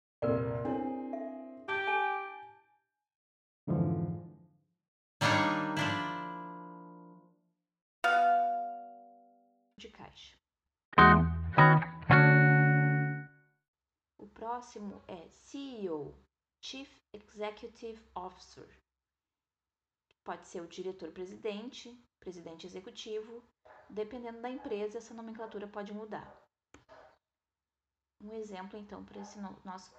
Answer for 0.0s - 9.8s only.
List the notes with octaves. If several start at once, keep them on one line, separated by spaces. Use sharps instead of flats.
C2 F2 A#2 A#4 B4 D5
C4 D4 E4 G#4 C#5
E5
G4 A5 G6
G#5
F2 G#2 D3 E3 F3
D#3 G3 A#3 D4 D#4 C#5
F3 D4 E4
G3 B3 F5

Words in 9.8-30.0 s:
de caixa. O próximo é CEO, Chief Executive Officer. Pode ser o diretor-presidente, presidente executivo, dependendo da empresa, essa nomenclatura pode mudar. Um exemplo, então, para esse nosso